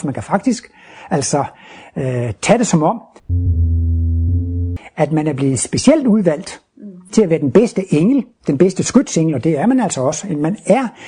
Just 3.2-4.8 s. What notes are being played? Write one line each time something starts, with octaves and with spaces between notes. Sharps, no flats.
F2
E2
F2